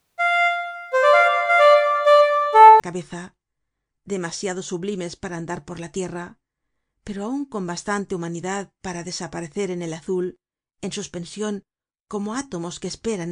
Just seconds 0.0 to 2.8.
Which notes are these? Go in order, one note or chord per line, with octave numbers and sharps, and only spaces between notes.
F5
C5
D5
F5
F5
D5
D5
A4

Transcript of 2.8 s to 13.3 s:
cabeza demasiado sublimes para andar por la tierra pero aun con bastante humanidad para desaparecer en el azul en suspension como átomos que esperan